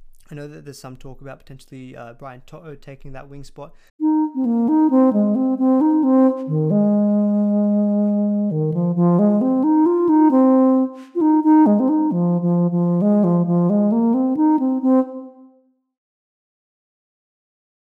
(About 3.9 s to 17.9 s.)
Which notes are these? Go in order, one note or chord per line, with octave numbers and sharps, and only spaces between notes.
D#4
C4
A#3
D#4
C4
G#3
C4
C4
D#4
C4
D#3
G#3
D#3
F3
F3
G#3
C4
D#4
F4
D#4
C4
F4
D#4
D#4
G#3
C4
D#4
F3
F3
F3
G#3
F3
F3
G#3
A#3
C4
D#4
C4
C4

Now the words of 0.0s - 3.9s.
I know that there's some talk about potentially uh, Brian To'o taking that wing spot.